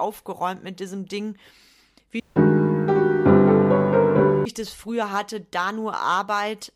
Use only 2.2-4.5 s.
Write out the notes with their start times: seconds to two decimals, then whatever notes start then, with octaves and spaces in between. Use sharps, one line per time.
2.36 G2 D#3 G#3 F#4
2.88 G4
2.95 F#4
3.25 G1 G2 D3 G3 C4 F4 G4
3.47 G4 A4
3.70 B4 C#5
3.93 A#4 C5
4.15 D2 D3 G3 B4 C#5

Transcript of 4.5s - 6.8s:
ich das früher hatte, da nur Arbeit